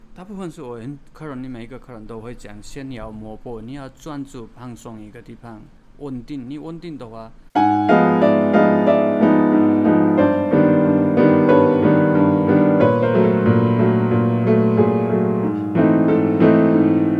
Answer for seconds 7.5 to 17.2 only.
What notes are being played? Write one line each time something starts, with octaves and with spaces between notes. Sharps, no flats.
G#2 F#5 G#5
F3 G#3 B3 D#4 D#5 F5
G#2 D5 E5
F3 G#3 B3 D#4 D#5 F5
G#2 D5 E5
F3 G#3 B3 D#4
G#2
F3 G#3 B3 D#4
G2 C5 D5
D#3 G3 B3 D4
G2
D#3 G3 B3 D4
G2 B4 C#5
D#3 G3 B3 D4
G2
D#3 G3 B3 D4
A#2 B4 C#5
A#4 C5
F#3 A3
A4
A#2
F#3 A3
A#2
F#3 A3
A#2 G#4
F#3 A3
G#2
E3 A3 C4 D#4
G#2 A4
E3 A3 C4 D#4
G#2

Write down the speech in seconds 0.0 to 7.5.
大部分是我很客人，你每一个客人都会讲，先要摸钵，你要专注放松一个地方，稳定。你稳定的话，